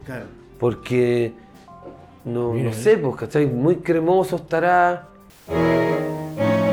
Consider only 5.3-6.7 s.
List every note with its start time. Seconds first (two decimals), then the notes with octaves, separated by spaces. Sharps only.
5.51 E2 B2 E4 G#4 A#4 C#5
5.92 D#3
6.38 A2 F3 C#4 D#4 C#5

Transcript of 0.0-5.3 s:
Claro. Porque no, Mira, no sé, pues, ¿cachai? Muy cremoso estará,